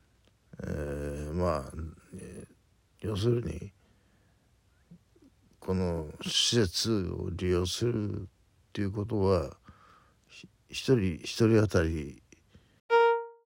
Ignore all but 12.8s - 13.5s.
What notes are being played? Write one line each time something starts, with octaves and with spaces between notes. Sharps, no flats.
A#4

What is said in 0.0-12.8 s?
えー、まあ、えー、要するにこの施設を利用するっていうことは一人一人当たり